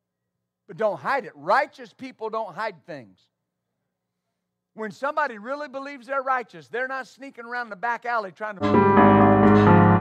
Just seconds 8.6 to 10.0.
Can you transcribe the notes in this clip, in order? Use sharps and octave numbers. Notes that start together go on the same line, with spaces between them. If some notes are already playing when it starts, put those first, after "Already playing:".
Already playing: G#2 D4
G3
G#1
G#1
G#2
F3